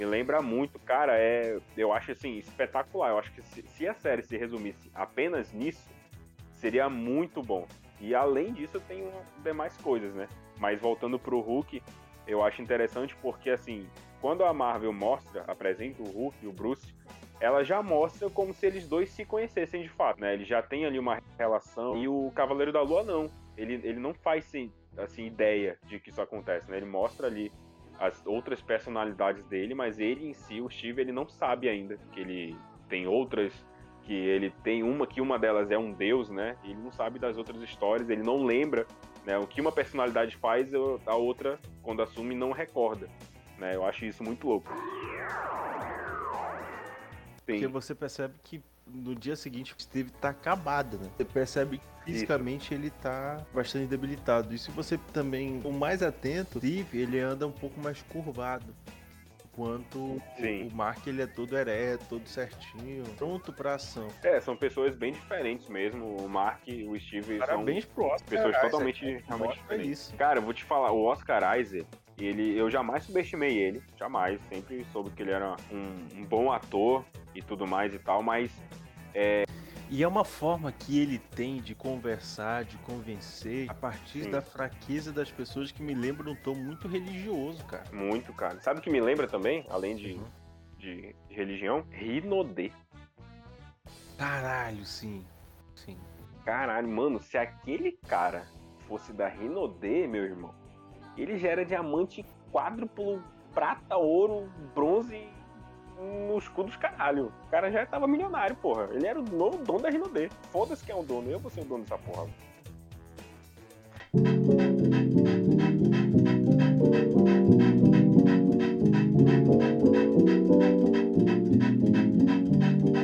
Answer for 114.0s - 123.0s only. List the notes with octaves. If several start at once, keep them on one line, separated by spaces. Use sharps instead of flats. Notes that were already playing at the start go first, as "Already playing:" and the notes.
C#3 F#3 A3
G3 C4 F4 G#4 C#5
C3 E3 A3
A2 F#3 A3 D4
D#3 G3 A#3 D4 G4
C3 F3 G#3
B2 F#3 B3 D#4
D3 G3 C4
A3 D4 F#4 A#4
G3 C4 F4 A#4
B2 F#3 A#3 D#4 F#4
C3 D#3 G3 B3
F#3 A#3 C#4
A#3 D4 F#4
C3 D#3 G#3
C#3 F3 A3 C#4 F#4
A#3 D#4 G#4 C5
A3 C#4 F#4 B4
F#3 B3 E4 G4 A#4
F#3 B3 D4 G4 B4
A#3 D4 G4
A#2 F#3 A3 D4 F4
B2 G#3 C#4
A2 F3 G#3 C4 D#4
F#3 A#3 C#4
D3 G3 A#3
A#3 D4 G4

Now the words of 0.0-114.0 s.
Me lembra muito, cara, é, eu acho assim, espetacular. Eu acho que se, se a série se resumisse apenas nisso, seria muito bom. E além disso, tenho demais coisas, né? Mas voltando pro Hulk, eu acho interessante porque, assim, quando a Marvel mostra, apresenta o Hulk e o Bruce, ela já mostra como se eles dois se conhecessem de fato, né? Ele já tem ali uma relação. E o Cavaleiro da Lua, não. Ele, ele não faz, assim, ideia de que isso acontece, né? Ele mostra ali as outras personalidades dele, mas ele em si, o Steve, ele não sabe ainda que ele tem outras que ele tem uma que uma delas é um deus, né? Ele não sabe das outras histórias, ele não lembra, né? O que uma personalidade faz, a outra quando assume não recorda, né? Eu acho isso muito louco. Porque você percebe que no dia seguinte o Steve tá acabado, né? Você percebe que fisicamente ele tá bastante debilitado. E se você também for mais atento, o Steve ele anda um pouco mais curvado. Enquanto o, Sim. o Mark ele é todo ereto, todo certinho, pronto pra ação. É, são pessoas bem diferentes mesmo. O Mark e o Steve Parabéns são pro Oscar. pessoas Isaac. totalmente realmente é diferentes. isso. Cara, eu vou te falar, o Oscar Isaac, ele, eu jamais subestimei ele, jamais. Sempre soube que ele era um, um bom ator e tudo mais e tal, mas E é uma forma que ele tem de conversar, de convencer, a partir Sim. da fraqueza das pessoas que me lembra um tom muito religioso, cara. muito, cara. Sabe o que me lembra também, além de, Uhum. de, de religião? Rinodê. Caralho, sim. Sim. Caralho, mano, se aquele cara fosse da Rinodê, meu irmão, ele já era diamante quádruplo, prata, ouro, bronze no escudo dos caralho. O cara já tava milionário, porra. Ele era o novo dono da Rinodê. Foda-se quem é o dono, eu vou ser o dono dessa porra.